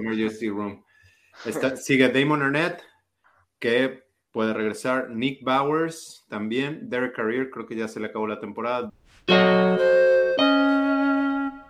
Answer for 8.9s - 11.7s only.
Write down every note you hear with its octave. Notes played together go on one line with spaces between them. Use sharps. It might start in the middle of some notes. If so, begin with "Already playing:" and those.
F#3 F#4 A4 D#5
C5
C#4 D#5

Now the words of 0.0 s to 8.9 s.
Emergency Room. sigue Damon Arnett, que puede regresar. Nick Bowers también. Derek Carrier, creo que ya se le acabó la temporada.